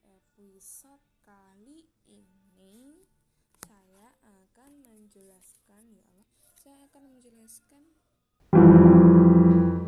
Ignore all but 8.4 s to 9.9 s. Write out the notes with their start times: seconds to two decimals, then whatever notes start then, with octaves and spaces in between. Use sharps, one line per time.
8.53 F2 E3 F3 G3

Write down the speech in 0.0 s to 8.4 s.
episode kali ini saya akan menjelaskan ya Allah, saya akan menjelaskan